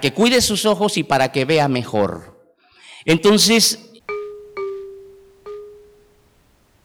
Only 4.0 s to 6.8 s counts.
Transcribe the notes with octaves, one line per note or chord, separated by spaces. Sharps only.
G#4
G4
G#4